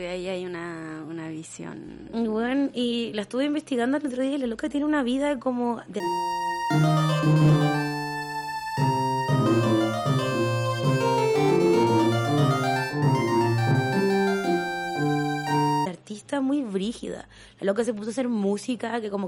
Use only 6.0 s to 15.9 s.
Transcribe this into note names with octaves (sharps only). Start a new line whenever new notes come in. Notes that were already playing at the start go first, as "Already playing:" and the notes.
Already playing: F3 A#5
D#3 F5
D#5
D5
C5
D#3 C5
C5
D#3
D3 D5
G5
A5
C3 A#5
C3 D#5
A2
A#2 C5
A2 D5
F5
D#5
C3 D5
C5
A#2
C3 C5
A#4
A4
D3 G4
F3 A4
F3 A4
A#2 A#4
A2 A#4
A#2 D5
F5
D3 D5
C3 D#5
F5
G5
A5
D3
C3 A#5
A#2 C6
A#2 A#5
A#2 A5
G5
C3
G5
G3 A5
G5
F5
F3 G5
D3
D3 A#5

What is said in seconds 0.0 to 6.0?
que ahí hay una, una visión. bueno, y la estuve investigando el otro día y la loca tiene una vida como de